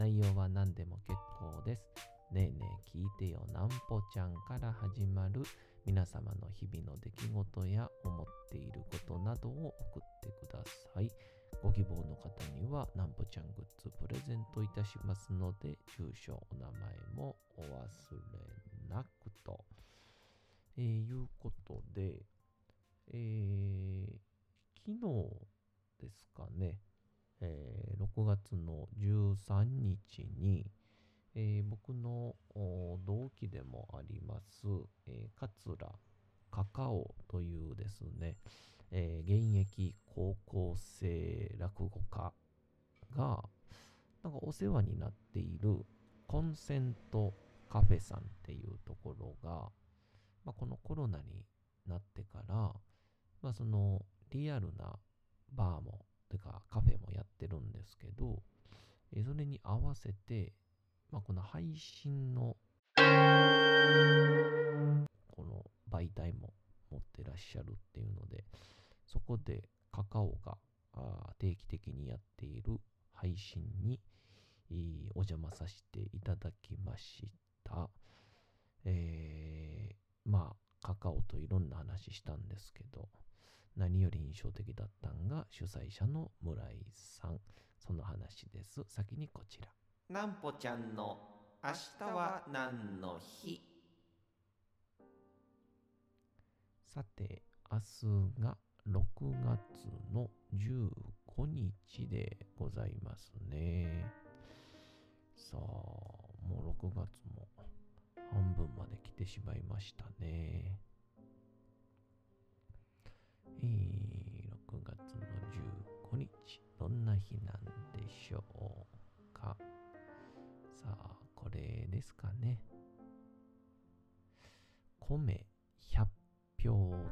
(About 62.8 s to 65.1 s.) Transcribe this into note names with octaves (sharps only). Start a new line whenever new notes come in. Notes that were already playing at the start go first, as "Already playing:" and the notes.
D3 C#4 A#4 C5 G5 G6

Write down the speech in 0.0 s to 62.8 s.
内容は何でも結構です。ねえねえ聞いてよなんぽちゃんから始まる皆様の日々の出来事や思っていることなどを送ってください。ご希望の方にはなんぽちゃんグッズプレゼントいたしますので、住所、お名前もお忘れなくと。えーいうことで、えー昨日ですかね、えー6月の13日に、えー僕の同期でもあります、えー桂カカオというですね、えー現役高校生落語家が、なんかお世話になっているコンセントカフェさんっていうところが、まあ、このコロナになってから、まあ、そのリアルなバーも、てかカフェもやってるんですけど、えそれに合わせて、まあ、この配信の